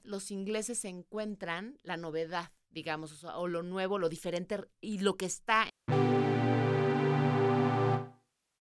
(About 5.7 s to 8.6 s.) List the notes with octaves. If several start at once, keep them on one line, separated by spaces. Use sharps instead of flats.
A#2 D3 B3 G4